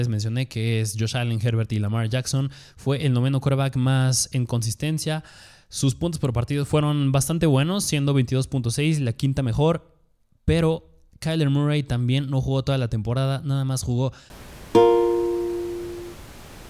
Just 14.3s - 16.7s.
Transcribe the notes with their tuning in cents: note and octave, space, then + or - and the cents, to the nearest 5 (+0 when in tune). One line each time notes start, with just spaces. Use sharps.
F4 +0 A#4 +0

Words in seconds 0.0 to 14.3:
les mencioné, que es Josh Allen, Herbert y Lamar Jackson. Fue el noveno coreback más en consistencia. Sus puntos por partido fueron bastante buenos, siendo 22.6, la quinta mejor. Pero Kyler Murray también no jugó toda la temporada, nada más jugó